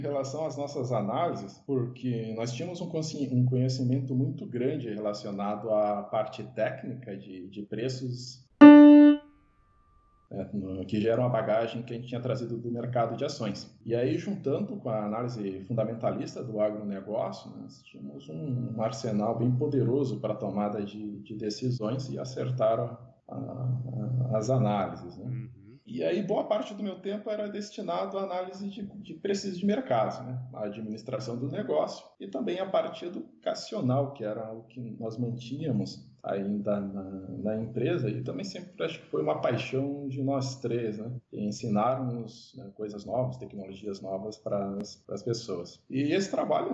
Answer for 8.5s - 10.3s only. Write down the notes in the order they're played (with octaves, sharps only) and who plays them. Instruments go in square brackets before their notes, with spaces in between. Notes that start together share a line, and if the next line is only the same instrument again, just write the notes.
[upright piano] D4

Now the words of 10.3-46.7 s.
né, que geram a bagagem que a gente tinha trazido do mercado de ações. E aí, juntando com a análise fundamentalista do agronegócio, nós tínhamos um, arsenal bem poderoso para a tomada de, de decisões e acertar a, a, as análises. Né? Uhum. E aí, boa parte do meu tempo era destinado à análise de, de preços de mercado, né? a administração do negócio e também a parte educacional, que era o que nós mantínhamos ainda na, na, empresa e também sempre acho que foi uma paixão de nós três, né? Ensinarmos né, coisas novas, tecnologias novas para as pessoas. E esse trabalho